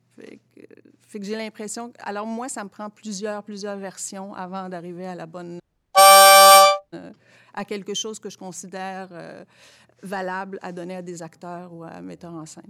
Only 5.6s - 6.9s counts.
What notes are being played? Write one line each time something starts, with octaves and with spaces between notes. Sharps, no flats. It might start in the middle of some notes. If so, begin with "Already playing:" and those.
D5 G5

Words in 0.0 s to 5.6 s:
Fait que, fait que j'ai l'impression... que- Alors, moi, ça me prend plusieurs, plusieurs versions avant d'arriver à la bonne...